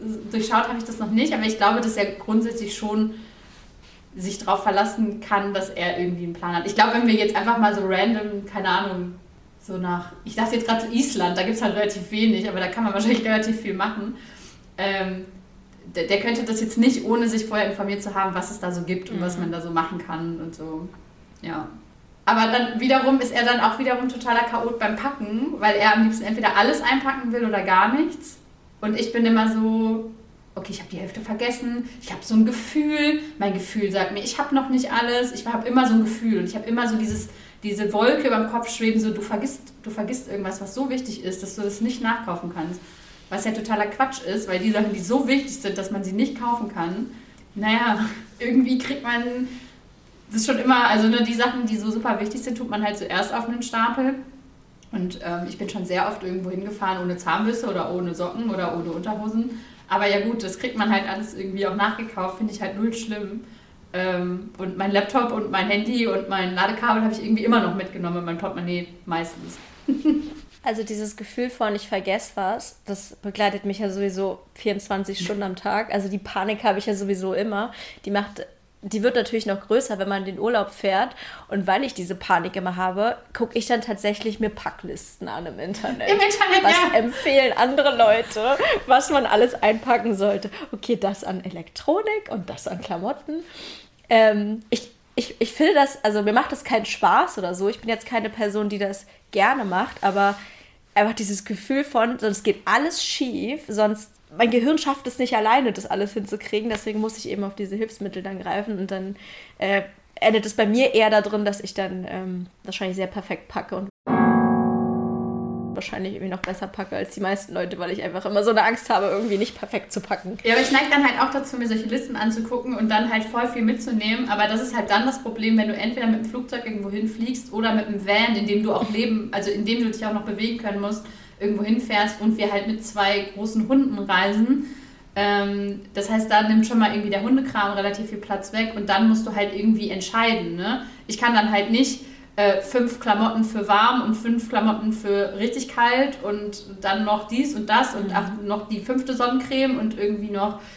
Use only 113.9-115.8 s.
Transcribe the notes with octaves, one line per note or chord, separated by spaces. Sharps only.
F2 A2 E3 F#3 A3 A#3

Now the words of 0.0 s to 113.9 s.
durchschaut habe ich das noch nicht, aber ich glaube, dass er grundsätzlich schon sich darauf verlassen kann, dass er irgendwie einen Plan hat. Ich glaube, wenn wir jetzt einfach mal so random, keine Ahnung, so nach, ich dachte jetzt gerade zu Island, da gibt es halt relativ wenig, aber da kann man wahrscheinlich relativ viel machen. Ähm, der, der, könnte das jetzt nicht, ohne sich vorher informiert zu haben, was es da so gibt und mhm. was man da so machen kann und so. Ja. Aber dann wiederum ist er dann auch wiederum totaler Chaot beim Packen, weil er am liebsten entweder alles einpacken will oder gar nichts. Und ich bin immer so, okay, ich habe die Hälfte vergessen, ich habe so ein Gefühl, mein Gefühl sagt mir, ich habe noch nicht alles, ich habe immer so ein Gefühl und ich habe immer so dieses, diese Wolke über dem Kopf schweben, so du vergisst, du vergisst irgendwas, was so wichtig ist, dass du das nicht nachkaufen kannst. Was ja totaler Quatsch ist, weil die Sachen, die so wichtig sind, dass man sie nicht kaufen kann, naja, irgendwie kriegt man das ist schon immer, also ne, die Sachen, die so super wichtig sind, tut man halt zuerst auf einen Stapel. Und ähm, ich bin schon sehr oft irgendwo hingefahren ohne Zahnbürste oder ohne Socken oder ohne Unterhosen. Aber ja gut, das kriegt man halt alles irgendwie auch nachgekauft, finde ich halt null schlimm. Ähm, und mein Laptop und mein Handy und mein Ladekabel habe ich irgendwie immer noch mitgenommen, mein Portemonnaie meistens. Also dieses Gefühl von ich vergesse was, das begleitet mich ja sowieso 24 Stunden am Tag. Also die Panik habe ich ja sowieso immer. Die macht die wird natürlich noch größer, wenn man in den Urlaub fährt. Und weil ich diese Panik immer habe, gucke ich dann tatsächlich mir Packlisten an im Internet. Im Internet, Was ja. empfehlen andere Leute, was man alles einpacken sollte. Okay, das an Elektronik und das an Klamotten. Ähm, ich, ich, ich finde das, also mir macht das keinen Spaß oder so. Ich bin jetzt keine Person, die das gerne macht, aber einfach dieses Gefühl von, sonst geht alles schief, sonst mein Gehirn schafft es nicht alleine, das alles hinzukriegen. Deswegen muss ich eben auf diese Hilfsmittel dann greifen. Und dann äh, endet es bei mir eher darin, dass ich dann ähm, wahrscheinlich sehr perfekt packe und